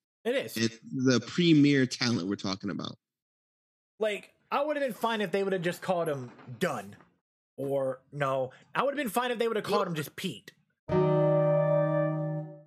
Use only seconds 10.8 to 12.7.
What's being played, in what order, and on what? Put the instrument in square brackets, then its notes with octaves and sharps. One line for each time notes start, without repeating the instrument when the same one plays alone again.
[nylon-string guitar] D#3 F#3 [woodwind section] D#4 D5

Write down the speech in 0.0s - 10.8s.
It is It's the premier talent we're talking about. like I would have been fine if they would have just called him Dunne, or no, I would have been fine if they would have called him just Pete,